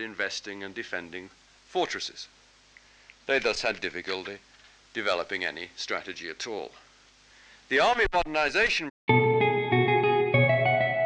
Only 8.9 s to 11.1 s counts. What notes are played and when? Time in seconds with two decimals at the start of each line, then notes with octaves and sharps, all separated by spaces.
9.09 B2 A4
9.41 G#4
9.71 B2 F#4
9.88 G#4
10.04 G#4
10.34 B2 C#5
10.49 E5
10.66 F#5
10.81 E5